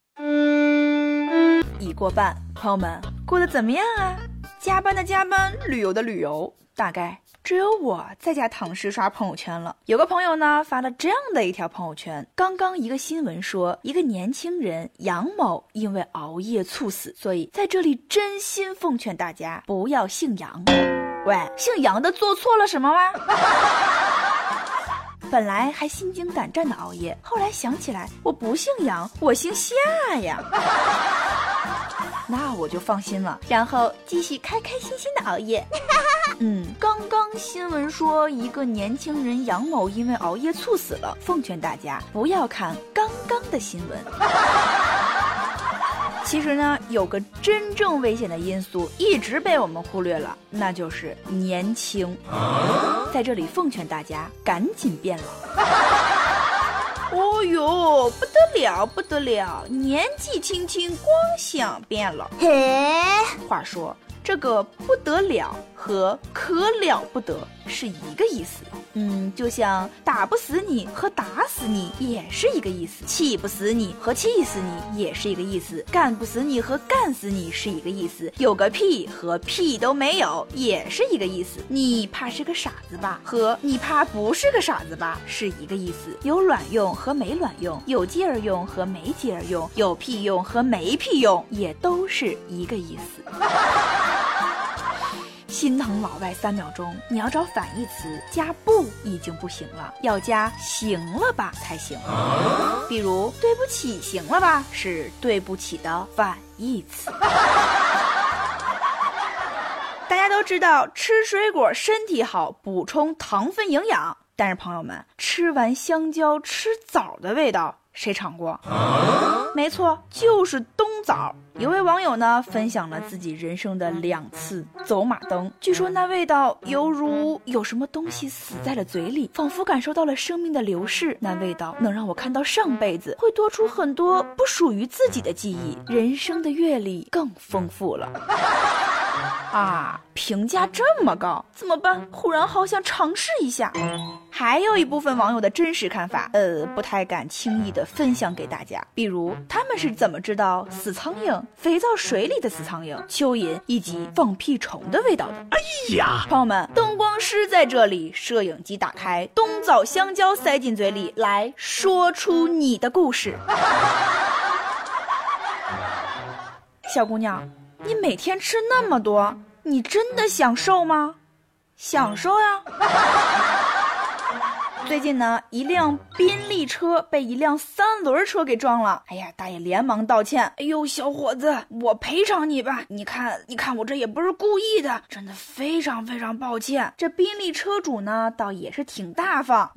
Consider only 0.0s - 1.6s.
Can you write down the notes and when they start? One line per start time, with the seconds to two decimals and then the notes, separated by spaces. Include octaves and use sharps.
0.21 D4
1.30 E4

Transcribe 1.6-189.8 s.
已过半，朋友们过得怎么样啊？加班的加班，旅游的旅游，大概只有我在家躺尸刷朋友圈了。有个朋友呢发了这样的一条朋友圈：刚刚一个新闻说，一个年轻人杨某因为熬夜猝死，所以在这里真心奉劝大家不要姓杨。喂，姓杨的做错了什么吗？本来还心惊胆战的熬夜，后来想起来我不姓杨，我姓夏呀，那我就放心了，然后继续开开心心的熬夜。嗯，刚刚新闻说一个年轻人杨某因为熬夜猝死了，奉劝大家不要看刚刚的新闻。其实呢，有个真正危险的因素一直被我们忽略了，那就是年轻。在这里奉劝大家赶紧变老。哦哟，不得了，不得了，年纪轻轻光想变老。嘿，话说这个不得了和可了不得是一个意思。嗯，就像打不死你和打死你也是一个意思，气不死你和气死你也是一个意思，干不死你和干死你是一个意思，有个屁和屁都没有也是一个意思。你怕是个傻子吧？和你怕不是个傻子吧是一个意思。有卵用和没卵用，有劲儿用和没劲儿用，有屁用和没屁用也都是一个意思。心疼老外三秒钟，你要找反义词加不已经不行了，要加行了吧才行。比如对不起，行了吧是对不起的反义词。大家都知道吃水果身体好，补充糖分营养。但是朋友们，吃完香蕉吃枣的味道。谁尝过？没错，就是冬枣。有位网友呢分享了自己人生的两次走马灯，据说那味道犹如有什么东西死在了嘴里，仿佛感受到了生命的流逝。那味道能让我看到上辈子，会多出很多不属于自己的记忆，人生的阅历更丰富了。啊，评价这么高，怎么办？忽然好想尝试一下。还有一部分网友的真实看法，呃，不太敢轻易的分享给大家。比如他们是怎么知道死苍蝇、肥皂水里的死苍蝇、蚯蚓以及放屁虫的味道的？哎呀，朋友们，灯光师在这里，摄影机打开，冬枣香蕉塞进嘴里，来说出你的故事。小姑娘。你每天吃那么多，你真的享受吗？享受呀。最近呢，一辆宾利车被一辆三轮车给撞了。哎呀，大爷连忙道歉。哎呦，小伙子，我赔偿你吧。你看，你看，我这也不是故意的，真的非常非常抱歉。这宾利车主呢，倒也是挺大方。